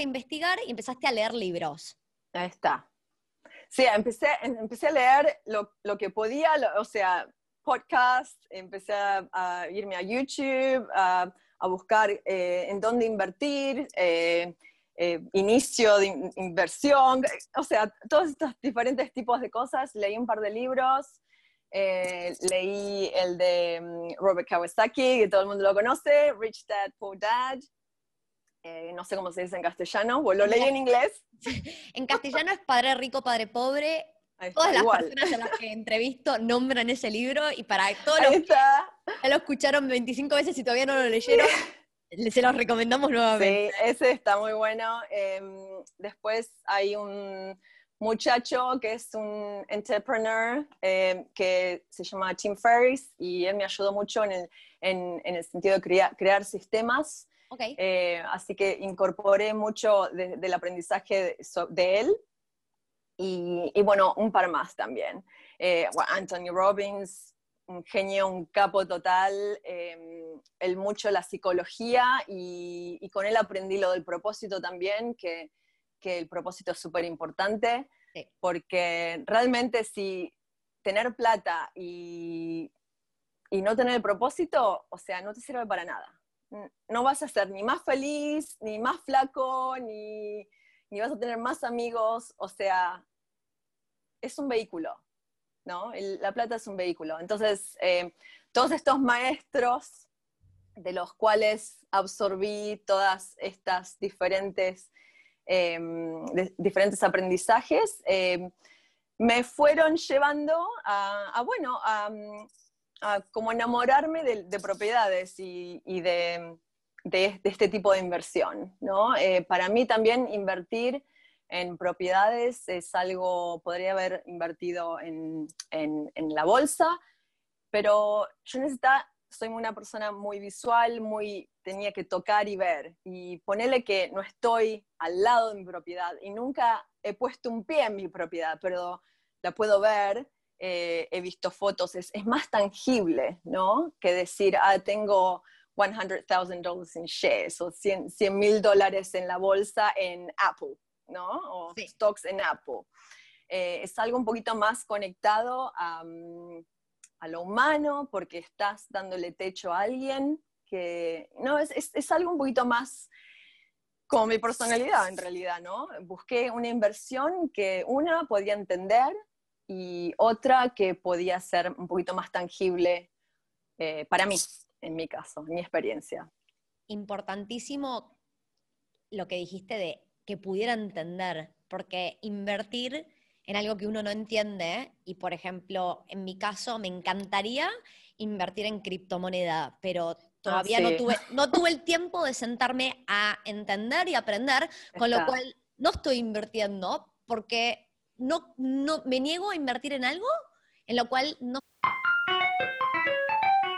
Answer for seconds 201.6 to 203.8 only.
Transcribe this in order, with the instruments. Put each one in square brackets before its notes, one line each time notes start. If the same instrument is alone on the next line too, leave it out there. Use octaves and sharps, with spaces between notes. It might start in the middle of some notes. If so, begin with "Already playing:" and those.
[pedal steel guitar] C6
F6
F#4
F#5
C5
C6
E4
C#5
A5
G5
F#4